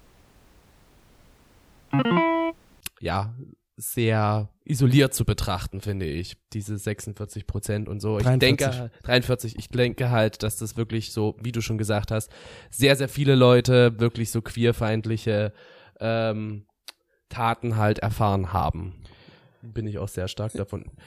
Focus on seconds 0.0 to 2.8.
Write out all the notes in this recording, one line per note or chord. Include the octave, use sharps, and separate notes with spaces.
C#3
C4
A#3
F3
E4